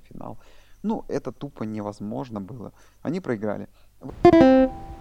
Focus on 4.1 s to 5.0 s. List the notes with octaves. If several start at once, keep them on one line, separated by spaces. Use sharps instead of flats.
F4
E4
C4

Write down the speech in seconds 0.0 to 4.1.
финал. Ну, это тупо невозможно было. Они проиграли. В